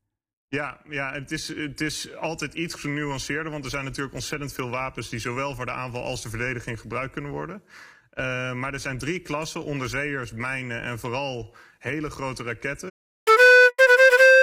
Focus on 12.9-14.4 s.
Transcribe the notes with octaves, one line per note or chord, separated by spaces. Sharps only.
A4
B4
C5
B4
C5
B4
C5